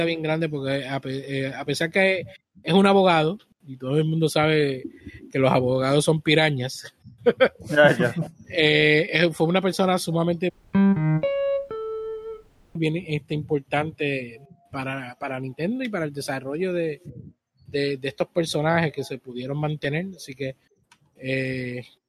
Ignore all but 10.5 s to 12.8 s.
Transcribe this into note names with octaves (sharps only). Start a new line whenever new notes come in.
G3
D#3
C#5
A4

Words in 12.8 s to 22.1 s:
bien este, importante para, para Nintendo y para el desarrollo de, de, de, estos personajes que se pudieron mantener. Así que eh,